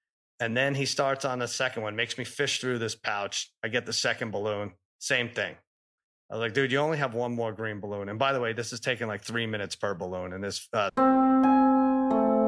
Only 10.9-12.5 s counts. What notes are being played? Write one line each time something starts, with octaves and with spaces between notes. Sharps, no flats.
C4
G#5
A3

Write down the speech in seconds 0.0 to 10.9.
And then he starts on the second one, makes me fish through this pouch. I get the second balloon. Same thing. I was like, dude, you only have one more green balloon. And by the way, this is taking like three minutes per balloon, and there's uh,